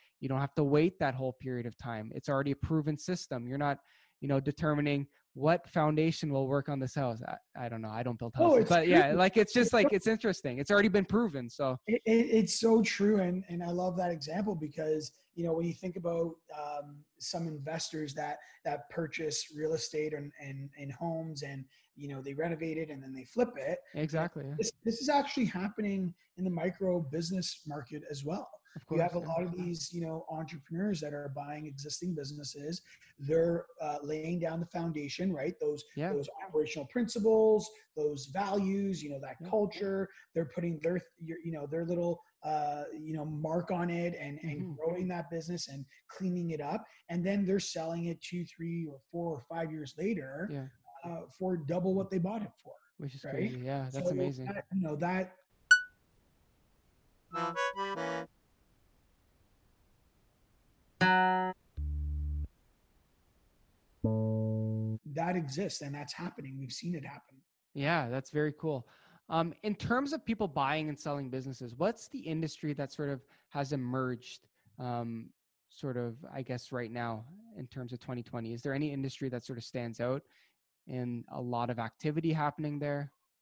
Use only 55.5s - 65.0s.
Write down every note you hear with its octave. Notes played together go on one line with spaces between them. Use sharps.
F#6
E3 F3 E6
B4 C#5
G3 B5
E3 A#3 C#4
F#3
D2
A2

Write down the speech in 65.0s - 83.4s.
that exists and that's happening. We've seen it happen. Yeah, that's very cool. Um, in terms of people buying and selling businesses, what's the industry that sort of has emerged, um, sort of, I guess, right now in terms of 2020? Is there any industry that sort of stands out in a lot of activity happening there?